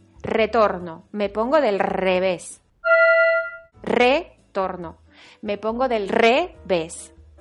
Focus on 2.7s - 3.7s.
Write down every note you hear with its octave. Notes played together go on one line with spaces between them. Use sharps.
E5 F6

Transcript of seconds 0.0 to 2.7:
Retorno. Me pongo del revés.